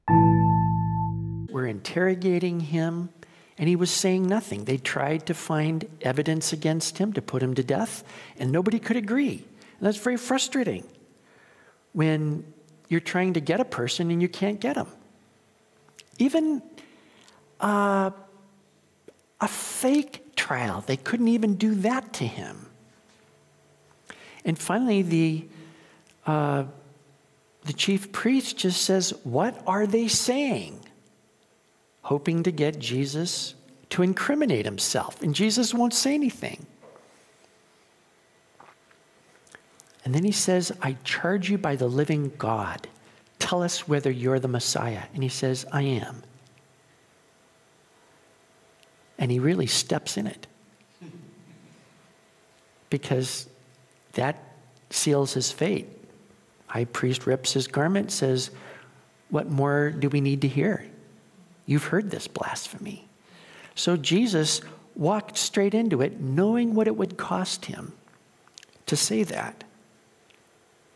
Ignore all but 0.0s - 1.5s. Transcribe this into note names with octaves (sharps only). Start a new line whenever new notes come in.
B1 A2 E3 A5